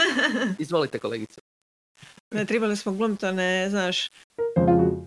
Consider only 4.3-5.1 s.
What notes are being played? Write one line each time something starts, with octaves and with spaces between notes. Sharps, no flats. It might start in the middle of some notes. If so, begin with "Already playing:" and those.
A#4
F2 C#3 F3 G#3 C5
F4
F#4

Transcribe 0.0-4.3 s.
Izvolite kolegice. Ne, trebali smo glumiti, ne, znaš,